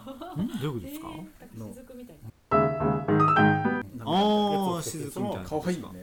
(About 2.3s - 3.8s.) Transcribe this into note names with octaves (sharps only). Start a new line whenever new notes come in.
D#2 C#3 G#3 E5 E6
D#2 C#3 G#3
G#2 D#3 G#3
D#6
E6
G#2 D#3 G#3 G5 G6
G3 B3